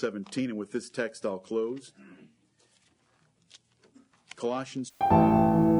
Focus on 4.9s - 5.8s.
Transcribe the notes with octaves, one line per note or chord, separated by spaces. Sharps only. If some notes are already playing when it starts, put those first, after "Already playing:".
G5
A1 A5
E3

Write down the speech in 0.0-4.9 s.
17, and with this text I'll close. Colossians